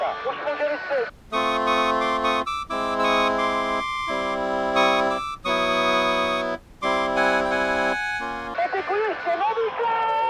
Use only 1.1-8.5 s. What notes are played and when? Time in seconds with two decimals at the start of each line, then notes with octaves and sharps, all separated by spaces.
1.32 A3 C4 F4 C#6 D#6
1.66 C#6 D#6
2.00 C6 D6
2.24 C#6 D#6
2.46 D6 E6
2.70 G#3 C4 E4 D6 E6
2.99 E6
3.04 C#6 D#6
3.38 C6 D6
4.07 G3 C4 E4
4.76 C#6 D#6
5.10 D6 E6
5.44 F#3 B3 E4 C#6 D#6
6.82 G3 C4 E4 C6 D6
7.16 F#5 G#5
7.45 G5
7.51 F#5 G#5
8.20 A#3 C#4 F4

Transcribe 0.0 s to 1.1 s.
Procházka. Už může vystřelit.